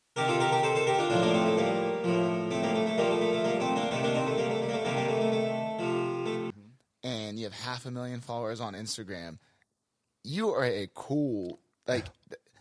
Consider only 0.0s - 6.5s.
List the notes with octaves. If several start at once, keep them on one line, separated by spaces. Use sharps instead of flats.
C3 D#3 G4 A#4
F4 A4
G4 A#4
G4 A#4
A4 C5
A4 C5
G4 A#4
D4 F4
A2 F3 D4 F4
A#3 D4
A3 C4
A3
G3 A#3
A2 F3
A3 C4
G3 A#3
A3
A3
A#2 F3 G3 A#3
A3
A3
A3
G3 A#3
A3 C4
A#3 D4
C3 D#3 A3 C4
A#3 D4
C4 D#4
A3
G3 A#3
A3
G3
A#3
A3
C3 D#3 G3 A#3
G3 A#3
A3
A3
A3
C3 F3
A3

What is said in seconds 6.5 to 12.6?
and you have half a million followers on Instagram. You are a cool like